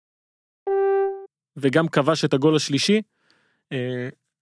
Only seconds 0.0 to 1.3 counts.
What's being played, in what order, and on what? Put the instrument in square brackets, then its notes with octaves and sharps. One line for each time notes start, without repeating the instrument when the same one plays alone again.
[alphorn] G4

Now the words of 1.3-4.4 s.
וגם כבש את הגול השלישי. אה,